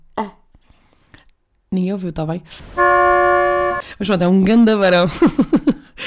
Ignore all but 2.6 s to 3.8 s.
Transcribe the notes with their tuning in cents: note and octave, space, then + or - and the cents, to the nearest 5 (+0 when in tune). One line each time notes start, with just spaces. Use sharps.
F4 +40 D5 -40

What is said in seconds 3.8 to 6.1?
Mas pronto, é um gandabarão.